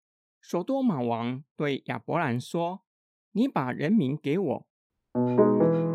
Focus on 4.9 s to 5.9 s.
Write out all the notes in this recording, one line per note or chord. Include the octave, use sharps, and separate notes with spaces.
B2
G#3 D#4
E3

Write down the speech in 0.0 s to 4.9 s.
索多玛王对亚伯兰说：“你把人民给我，